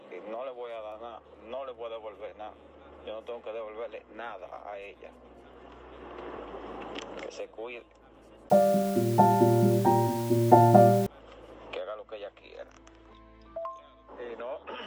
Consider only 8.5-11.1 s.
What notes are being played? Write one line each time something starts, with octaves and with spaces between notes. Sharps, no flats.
G3 D5 F5
G3
A#2
G3 F5 A5
A#2
G3
A#2 G5 A#5
A#2
A#2
A#2 F5 A5
G3 D5 F5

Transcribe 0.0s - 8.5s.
Y no le voy a dar nada, no le voy a devolver nada. Yo no tengo que devolverle nada a ella. Que se cuide,